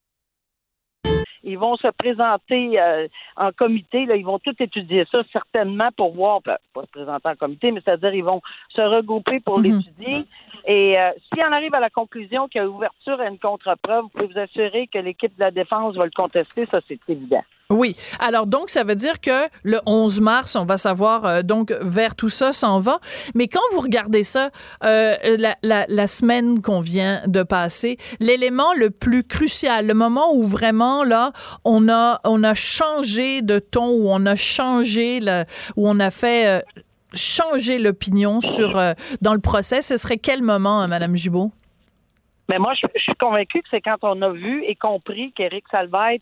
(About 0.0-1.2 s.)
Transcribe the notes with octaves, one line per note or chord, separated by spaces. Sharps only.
A#1 D#2 A4 C5